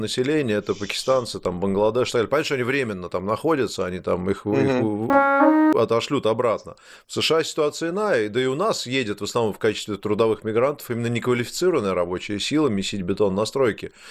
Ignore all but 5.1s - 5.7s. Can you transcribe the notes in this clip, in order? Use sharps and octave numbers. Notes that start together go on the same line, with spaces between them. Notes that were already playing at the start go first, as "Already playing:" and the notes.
Already playing: C#4
D#4